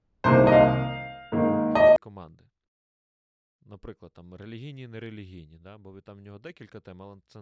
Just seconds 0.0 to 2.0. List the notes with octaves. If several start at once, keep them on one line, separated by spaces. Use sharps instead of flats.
C2 C3 D#3 A#3 C5
D#5
F5
G#2 D#3 A#3
D#5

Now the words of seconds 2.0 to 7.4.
команди. Наприклад, там релігійні і нерелігійні, да? бо там в нього декілька тем, але це,